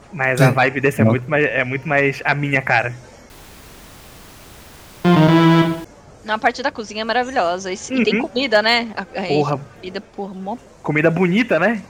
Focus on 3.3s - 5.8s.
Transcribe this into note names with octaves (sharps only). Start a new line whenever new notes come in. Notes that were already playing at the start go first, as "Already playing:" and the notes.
F3
D#3
E3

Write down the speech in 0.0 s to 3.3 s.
Mas a vibe desse é Não. muito, mais, é muito mais a minha cara.